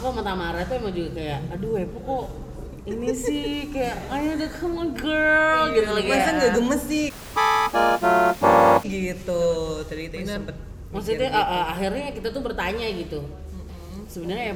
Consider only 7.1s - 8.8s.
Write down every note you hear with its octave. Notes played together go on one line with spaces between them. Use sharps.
A4 G#5 B5 D6 D#6
G#3 A#3 F4 D5 G#5
F#3 A3 F4
G2 F3 G3 A#3 C#4 D4